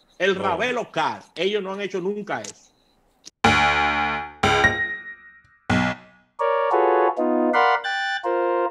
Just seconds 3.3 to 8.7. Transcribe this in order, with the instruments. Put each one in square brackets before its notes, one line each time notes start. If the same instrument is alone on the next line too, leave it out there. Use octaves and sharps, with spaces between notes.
[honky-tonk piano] D2
C#2
A#6
B1
[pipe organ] A#4 C#5 D5
F4 F#4 G#4 A4 B4 C#5
B3 D#4 F4
A#4 D5 F5 F#5 B5 C6
G5 F#6 A6
F4 A#4 C5